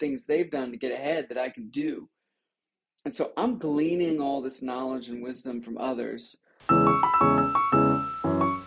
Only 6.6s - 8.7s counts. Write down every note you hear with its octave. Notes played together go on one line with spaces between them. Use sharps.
E2 C#3 E3 G#3 C#4 E6
C#6
B5
E6
E2 C#3 E3 G#3 C#4 C#6
E6
C#6
E2 C#3 E3 G#3 C#4 E6
F#2 E3 C#4
C#6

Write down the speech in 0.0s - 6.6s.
things they've done to get ahead that I can do. And so I'm gleaning all this knowledge and wisdom from others